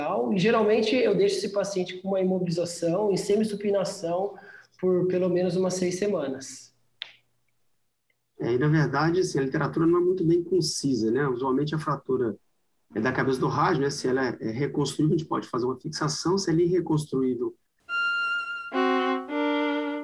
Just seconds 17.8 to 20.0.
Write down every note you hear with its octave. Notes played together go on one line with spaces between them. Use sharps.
F6
C4 F#4
D4 A#4